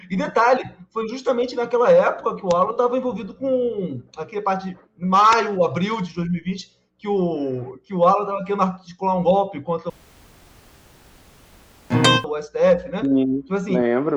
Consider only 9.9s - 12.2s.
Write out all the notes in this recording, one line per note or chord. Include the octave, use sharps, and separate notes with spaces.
F2 B2 D#3
C5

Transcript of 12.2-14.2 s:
o STF, né? Sim, tipo assim, lembro.